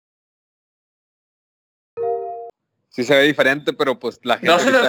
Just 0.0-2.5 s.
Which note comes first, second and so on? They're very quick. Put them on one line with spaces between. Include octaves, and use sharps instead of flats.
A#4 G4 F5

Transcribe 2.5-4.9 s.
sí se ve diferente, pero pues la gente No se va a